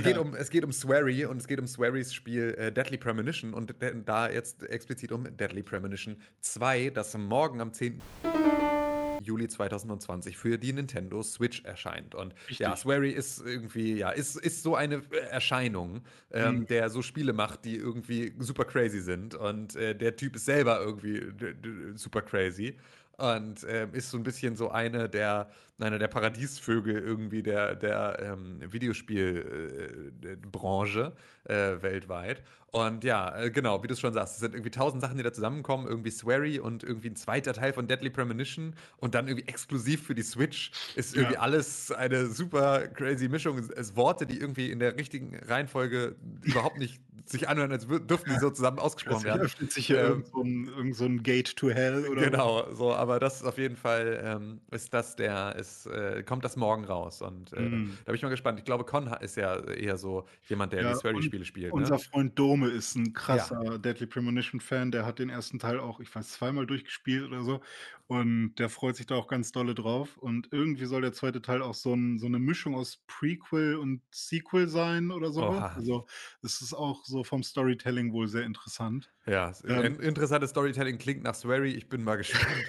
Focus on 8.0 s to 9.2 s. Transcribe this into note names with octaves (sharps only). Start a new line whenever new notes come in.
E4
D#4
D4
D4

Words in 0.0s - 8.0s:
geht um, es geht um Swery und es geht um Swerys Spiel äh, Deadly Premonition und da jetzt explizit um Deadly Premonition 2, das morgen am 10.